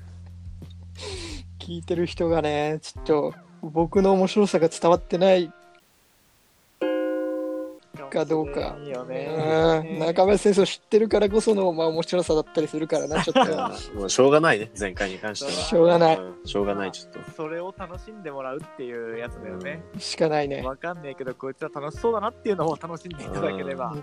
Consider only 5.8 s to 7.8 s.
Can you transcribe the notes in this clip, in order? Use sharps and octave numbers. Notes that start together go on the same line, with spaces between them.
D#4 F#4 C5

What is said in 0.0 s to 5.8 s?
聞いてる人がねちょっと僕の面白さが伝わってない